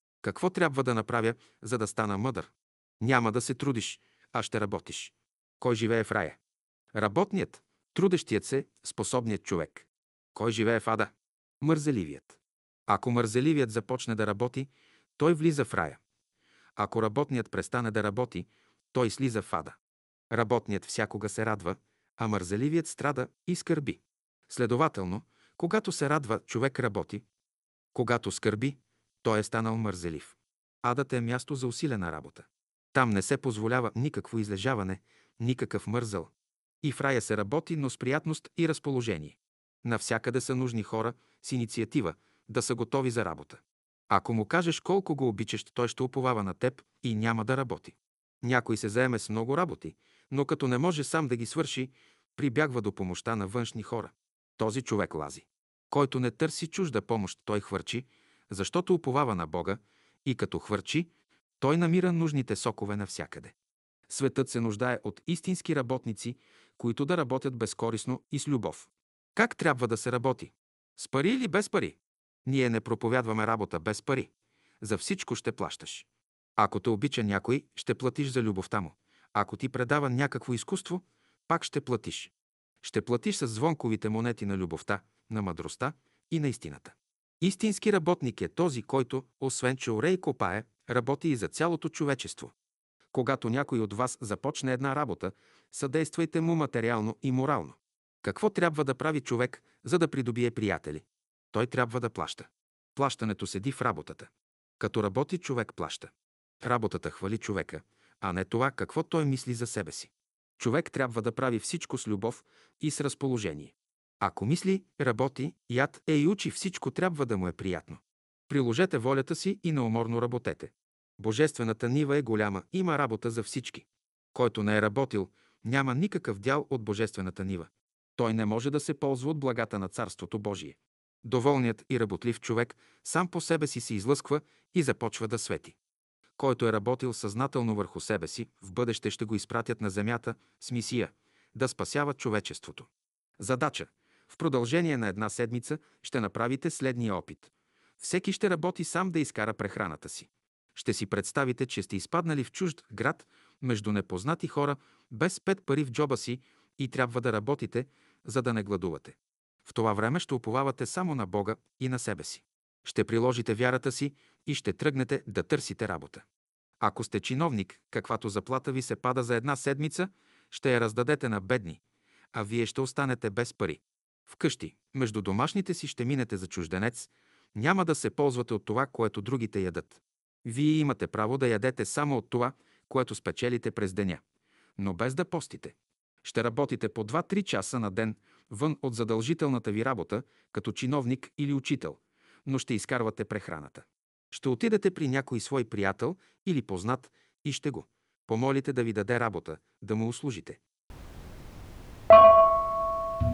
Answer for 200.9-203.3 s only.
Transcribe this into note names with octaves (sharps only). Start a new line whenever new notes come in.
E5 C#6